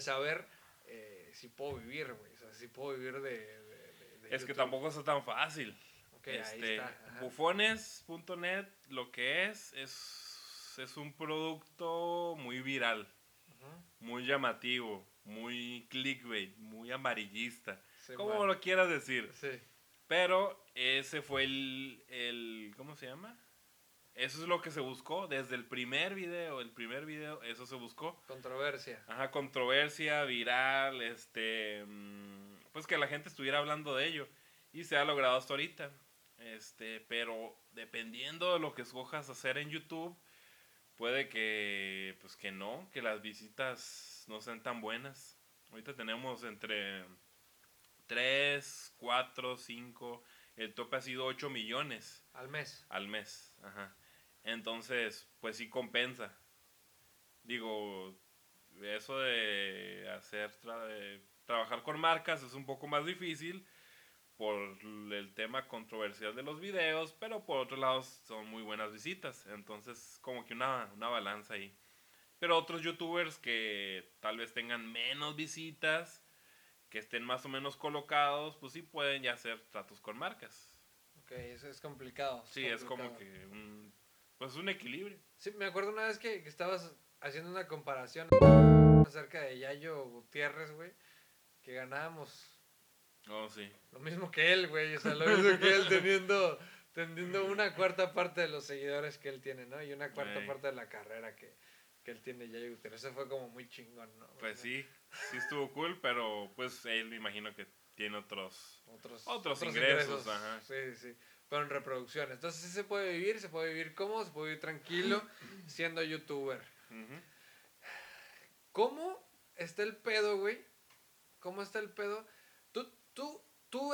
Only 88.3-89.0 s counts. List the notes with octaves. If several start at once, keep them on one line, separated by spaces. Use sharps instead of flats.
C5
D#2 D#3 A3 A4 C#5